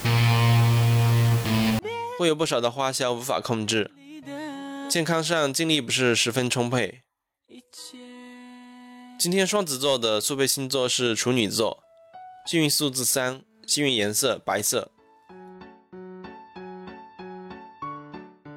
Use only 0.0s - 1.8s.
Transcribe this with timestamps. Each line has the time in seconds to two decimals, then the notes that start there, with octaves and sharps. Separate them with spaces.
0.05 A#2
1.45 A2